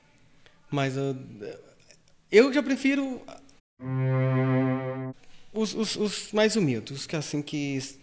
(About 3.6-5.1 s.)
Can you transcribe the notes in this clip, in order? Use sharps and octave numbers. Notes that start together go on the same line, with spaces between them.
C3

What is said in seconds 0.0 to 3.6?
Mas eu, eu já prefiro